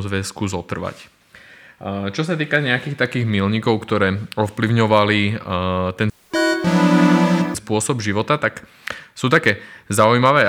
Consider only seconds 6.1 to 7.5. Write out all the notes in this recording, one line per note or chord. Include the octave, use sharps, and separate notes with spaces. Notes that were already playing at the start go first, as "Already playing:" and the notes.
E4 F#4 D#5 F#6
F3 F#3 B3 D4 E4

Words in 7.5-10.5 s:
spôsob života, tak sú také zaujímavé.